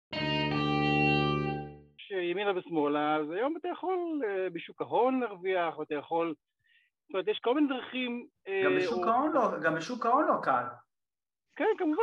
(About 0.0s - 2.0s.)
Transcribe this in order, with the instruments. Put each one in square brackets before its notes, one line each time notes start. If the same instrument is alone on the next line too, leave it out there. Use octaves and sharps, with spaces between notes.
[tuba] D2 [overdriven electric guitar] D#4
[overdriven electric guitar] G4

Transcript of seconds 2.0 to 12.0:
ימינה ושמאלה, אז היום אתה יכול אה, בשוק ההון להרוויח, ואתה יכול... זאת אומרת, יש כל מיני דרכים... אה, גם בשוק או... ההון לא, גם בשוק ההון לא קל. כן, כמובן.